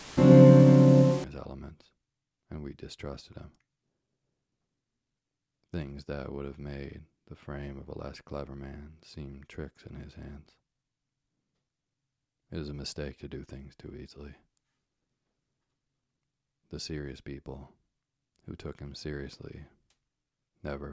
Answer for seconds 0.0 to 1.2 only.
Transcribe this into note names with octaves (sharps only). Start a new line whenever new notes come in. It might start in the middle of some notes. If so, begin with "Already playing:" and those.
C#3 F3 F#3 C4 D4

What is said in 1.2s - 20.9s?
his elements, and we distrusted him. Things that would have made the frame of a less clever man seem tricks in his hands. It is a mistake to do things too easily. The serious people who took him seriously never